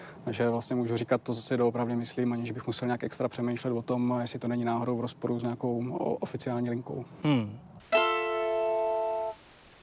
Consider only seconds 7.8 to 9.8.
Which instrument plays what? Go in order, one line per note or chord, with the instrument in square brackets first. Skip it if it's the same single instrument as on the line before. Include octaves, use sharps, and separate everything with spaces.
[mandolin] F4 A4 E5